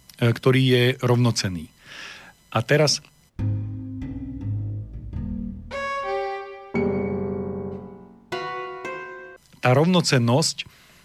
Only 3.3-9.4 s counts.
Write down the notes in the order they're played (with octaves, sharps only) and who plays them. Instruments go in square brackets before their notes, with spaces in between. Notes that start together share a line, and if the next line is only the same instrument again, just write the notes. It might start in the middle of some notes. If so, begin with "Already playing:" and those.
[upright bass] G#2 C4
B1 C#4
G#1
A#1
D#1 A#3
[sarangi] C#5
G4
[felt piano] F#1 B2 G3 C#7
[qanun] F#4 B4 F5
C5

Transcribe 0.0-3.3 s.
ktorý je rovnocenný. A teraz